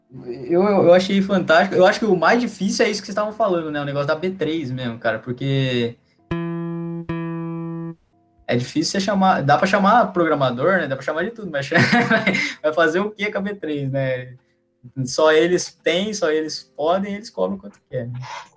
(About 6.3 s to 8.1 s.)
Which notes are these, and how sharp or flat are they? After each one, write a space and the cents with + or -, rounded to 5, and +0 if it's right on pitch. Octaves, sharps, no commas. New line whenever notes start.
E3 +40
E3 +15